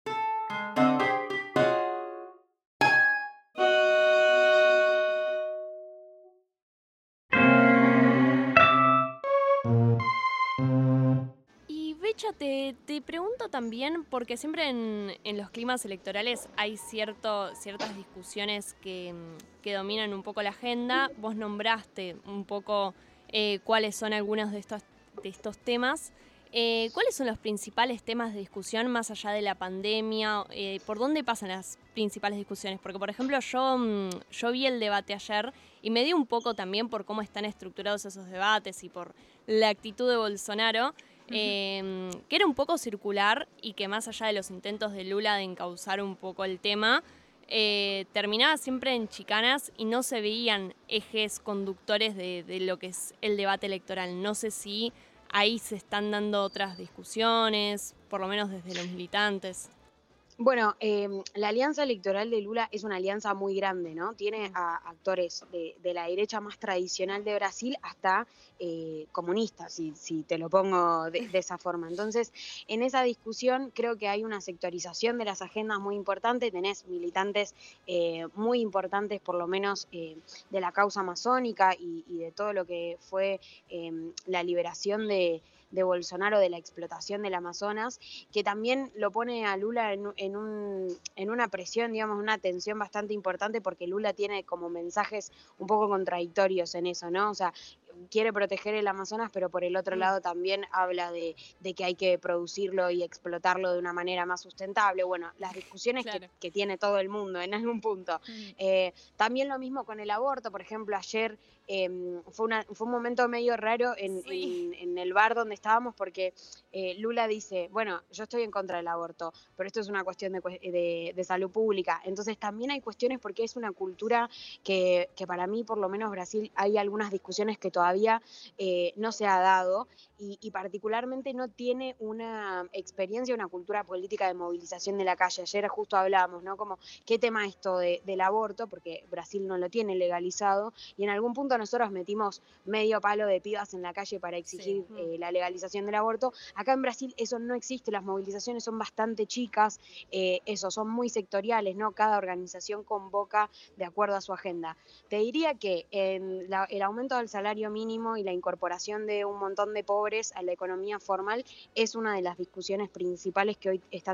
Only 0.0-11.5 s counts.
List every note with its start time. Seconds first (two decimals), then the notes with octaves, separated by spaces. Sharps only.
0.06 A4
0.50 G#3
0.76 D3 C4 A4 D#5 F#5
0.99 G4 G#4 C5 G5
1.30 G4
1.56 F4 F#4 G#4 C#5 D#5 F#5
2.81 G#5
3.57 F#4 D#5
7.33 C3 A#3 C#4 C5
8.57 E5 D6
9.24 C#5
9.65 A#2
10.00 C6
10.58 C3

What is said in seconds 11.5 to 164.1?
Y Becha, te, te pregunto también, porque siempre en, los climas electorales hay cierto, ciertas discusiones que, que dominan un poco la agenda. Vos nombraste un poco eh, cuáles son algunos de estos, de estos temas. Eh, ¿Cuáles son los principales temas de discusión más allá de la pandemia? Eh, ¿Por dónde pasan las principales discusiones? Porque, por ejemplo, yo, mm, yo vi el debate ayer y me di un poco también por cómo están estructurados esos debates y por la actitud de Bolsonaro. Em, que era un poco circular y que más allá de los intentos de Lula de encauzar un poco el tema, eh, terminaba siempre en chicanas y no se veían ejes conductores de, de, lo que es el debate electoral. No sé si ahí se están dando otras discusiones, por lo menos desde los militantes. Bueno, em, la alianza electoral de Lula es una alianza muy grande, ¿no? Tiene a actores de, la derecha más tradicional de Brasil hasta eh, comunistas, si, si, te lo pongo de, esa forma. Entonces, en esa discusión creo que hay una sectorización de las agendas muy importante, tenés militantes eh, muy importantes, por lo menos eh, de la causa amazónica y, y, de todo lo que fue em, la liberación de de Bolsonaro de la explotación del Amazonas, que también lo pone a Lula en, en, un, en una presión, digamos, una tensión bastante importante porque Lula tiene como mensajes un poco contradictorios en eso, ¿no? O sea, quiere proteger el Amazonas, pero por el otro lado también habla de, que hay que producirlo y explotarlo de una manera más sustentable. Bueno, las discusiones que, tiene todo el mundo en algún punto. Mm. Eh, también lo mismo con el aborto, por ejemplo, ayer em, fue, una, fue un momento medio raro en, el bar donde estábamos porque eh, Lula dice, bueno, yo estoy en contra del aborto, pero esto es una cuestión de, de, salud pública. Entonces también hay cuestiones porque es una cultura que, que para mí, por lo menos Brasil, hay algunas discusiones que todavía eh, no se ha dado y, particularmente no tiene una experiencia, una cultura política de movilización de la calle. Ayer justo hablábamos, ¿no? Como, ¿qué tema esto del aborto? Porque Brasil no lo tiene legalizado y en algún punto nosotros metimos medio palo de pibas en la calle para exigir eh, la legalización del aborto. Acá en Brasil eso no existe, las movilizaciones son bastante chicas, eh, eso, son muy sectoriales, ¿no? Cada organización convoca de acuerdo a su agenda. Te diría que en el aumento del salario mínimo y la incorporación de un montón de pobres a la economía formal es una de las discusiones principales que hoy está